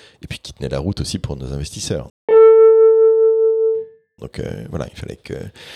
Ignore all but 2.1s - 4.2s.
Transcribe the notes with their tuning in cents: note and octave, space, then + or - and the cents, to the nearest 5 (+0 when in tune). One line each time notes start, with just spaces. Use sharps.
A4 +20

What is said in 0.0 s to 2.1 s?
et puis qui tenait la route aussi pour nos investisseurs.